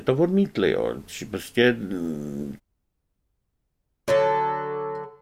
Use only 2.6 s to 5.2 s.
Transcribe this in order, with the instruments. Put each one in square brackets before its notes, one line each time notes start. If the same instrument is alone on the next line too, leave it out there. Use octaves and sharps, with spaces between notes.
[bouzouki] D3 F#3 A4 [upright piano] C#5